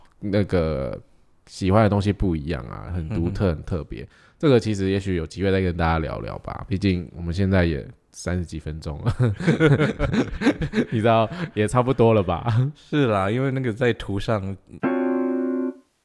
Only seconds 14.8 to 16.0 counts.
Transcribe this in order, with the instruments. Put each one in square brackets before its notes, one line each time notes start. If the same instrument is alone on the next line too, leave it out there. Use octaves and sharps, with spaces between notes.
[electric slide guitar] A3 C4 D4 F4 F#4 C#5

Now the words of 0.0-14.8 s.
那个喜欢的东西不一样啊，很独特、很特别。这个其实也许有机会再跟大家聊聊吧，毕竟我们现在也三十几分钟了，你知道也差不多了吧？是啦，因为那个在图上